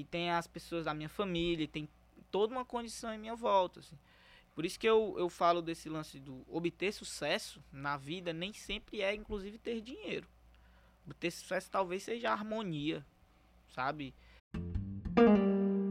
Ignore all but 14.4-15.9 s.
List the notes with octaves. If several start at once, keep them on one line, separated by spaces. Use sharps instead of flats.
F2
G2
F3
A#3
G#3
G3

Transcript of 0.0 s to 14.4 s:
tem as pessoas da minha família, e tem toda uma condição em minha volta. Assim. Por isso que eu, eu falo desse lance do obter sucesso na vida nem sempre é, inclusive, ter dinheiro. Obter sucesso talvez seja harmonia, sabe?